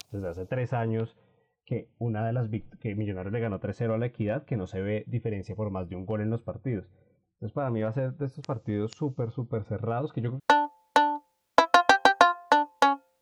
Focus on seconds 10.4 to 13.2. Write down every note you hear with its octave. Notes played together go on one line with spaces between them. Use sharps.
D4
D4
E4
F4
G4
G4
F4
D4
C#4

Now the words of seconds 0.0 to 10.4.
Desde hace tres años que una de las que Millonarios le ganó 3-0 a la Equidad, que no se ve diferencia por más de un gol en los partidos. Entonces para mí va a ser de estos partidos súper, súper cerrados, que yo creo